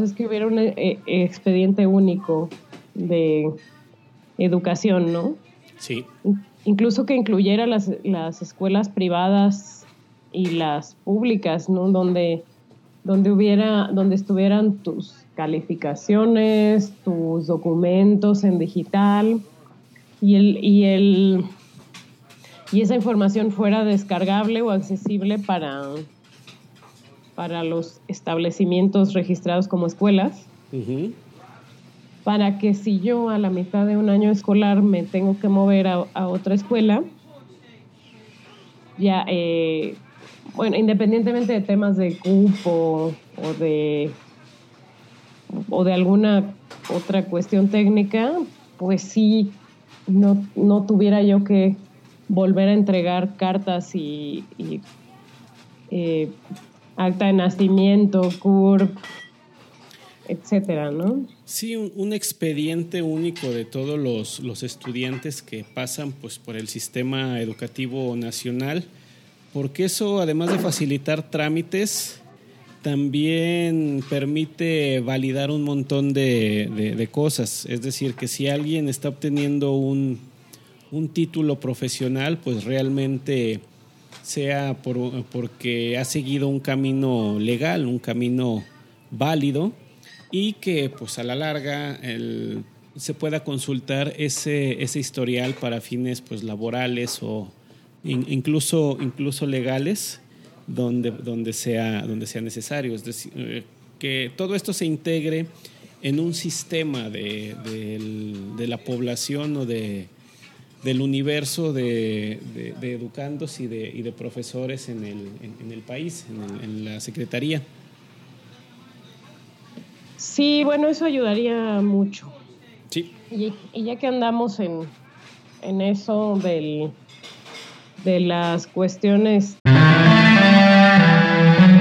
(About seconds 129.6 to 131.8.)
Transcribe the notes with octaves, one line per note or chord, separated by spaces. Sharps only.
C3
D#3
E3
A3
G3
E3
F#3